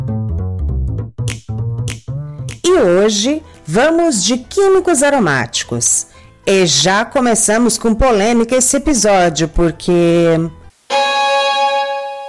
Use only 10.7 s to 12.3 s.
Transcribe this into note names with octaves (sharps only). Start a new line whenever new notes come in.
C#5 G#5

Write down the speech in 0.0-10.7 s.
E hoje vamos de químicos aromáticos. E já começamos com polêmica esse episódio, porque.